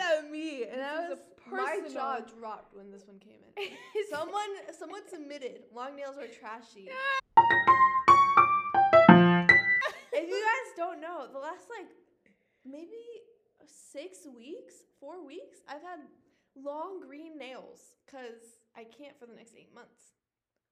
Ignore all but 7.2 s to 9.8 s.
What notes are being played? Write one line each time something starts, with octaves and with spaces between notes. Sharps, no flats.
A#5
A#6
C6
C#6
D6
G5
E5
F3
B6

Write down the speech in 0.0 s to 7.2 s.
at me, and This I was a my jaw dropped when this one came in. someone someone submitted long nails are trashy.